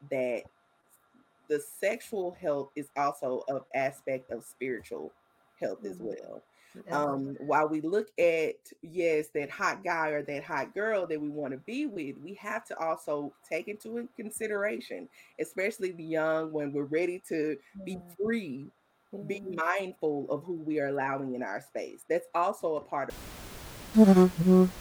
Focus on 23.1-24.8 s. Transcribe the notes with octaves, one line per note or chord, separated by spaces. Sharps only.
A3
G3
F#3
E3
F#3